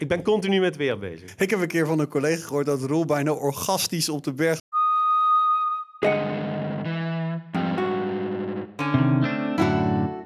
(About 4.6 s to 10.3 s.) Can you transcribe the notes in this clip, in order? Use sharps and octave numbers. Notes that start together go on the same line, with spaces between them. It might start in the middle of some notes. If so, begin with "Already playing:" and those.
D#6
G2 D3 G#3 G#4 D#5 F#5
E3
F2 G#2 G3
F#4
D3 C#4
C3 D#3
A3 C4 D4
F#2 A2 D3 E4 F#4 A4